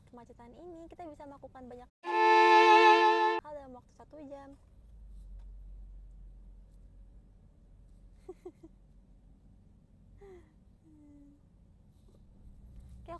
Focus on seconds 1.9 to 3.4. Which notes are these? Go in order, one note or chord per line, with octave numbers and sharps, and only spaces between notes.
F4 A4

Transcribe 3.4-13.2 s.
hal dalam waktu satu jam. Kayak